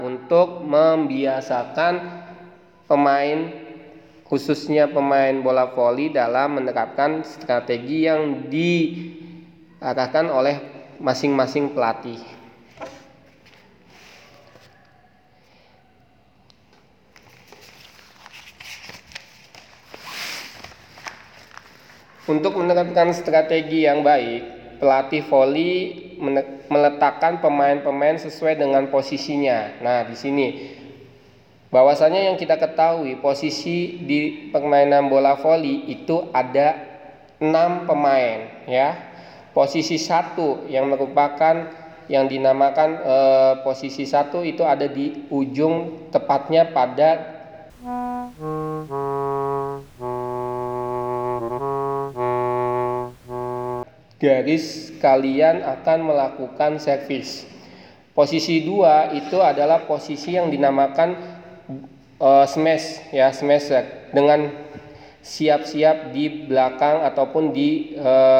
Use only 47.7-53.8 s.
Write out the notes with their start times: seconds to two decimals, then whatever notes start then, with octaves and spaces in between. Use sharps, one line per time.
47.79 B3
48.33 D#3
48.87 C#3
49.96 B2
51.40 A#2
51.49 B2
51.59 C#3
52.13 B2
53.22 B2